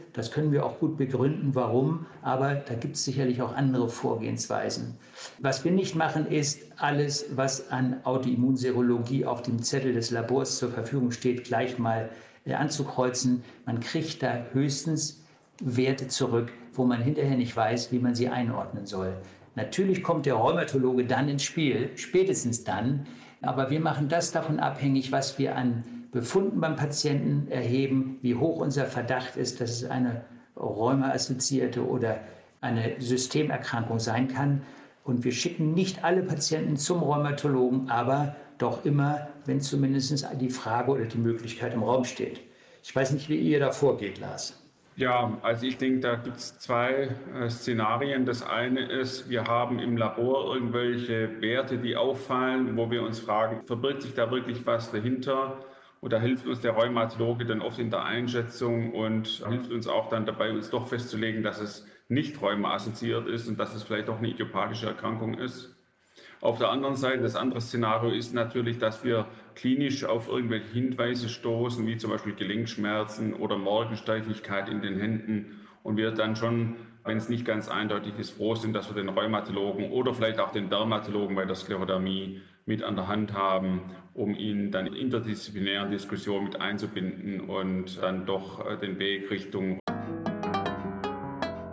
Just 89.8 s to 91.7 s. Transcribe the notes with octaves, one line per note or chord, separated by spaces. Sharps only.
G#1 A#3
E3
G#3 E4
G2 G#4
G4
C#2 F4
G3
C#4 G#4
C#3
F1 E4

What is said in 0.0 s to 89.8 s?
Das können wir auch gut begründen, warum. Aber da gibt es sicherlich auch andere Vorgehensweisen. Was wir nicht machen, ist alles, was an Autoimmunserologie auf dem Zettel des Labors zur Verfügung steht, gleich mal äh, anzukreuzen. Man kriegt da höchstens Werte zurück, wo man hinterher nicht weiß, wie man sie einordnen soll. Natürlich kommt der Rheumatologe dann ins Spiel, spätestens dann. Aber wir machen das davon abhängig, was wir an Befunden beim Patienten erheben, wie hoch unser Verdacht ist, dass es eine Rheuma-assoziierte oder eine Systemerkrankung sein kann. Und wir schicken nicht alle Patienten zum Rheumatologen, aber doch immer, wenn zumindest die Frage oder die Möglichkeit im Raum steht. Ich weiß nicht, wie ihr da vorgeht, Lars. Ja, also ich denke, da gibt es zwei äh, Szenarien. Das eine ist, wir haben im Labor irgendwelche Werte, die auffallen, wo wir uns fragen, verbirgt sich da wirklich was dahinter? Und da hilft uns der Rheumatologe dann oft in der Einschätzung und hilft uns auch dann dabei, uns doch festzulegen, dass es nicht rheuma-assoziiert ist und dass es vielleicht auch eine idiopathische Erkrankung ist. Auf der anderen Seite, das andere Szenario ist natürlich, dass wir klinisch auf irgendwelche Hinweise stoßen, wie zum Beispiel Gelenkschmerzen oder Morgensteifigkeit in den Händen und wir dann schon, wenn es nicht ganz eindeutig ist, froh sind, dass wir den Rheumatologen oder vielleicht auch den Dermatologen bei der Sklerodermie mit an der Hand haben, um ihn dann in interdisziplinären Diskussionen mit einzubinden und dann doch äh, den Weg Richtung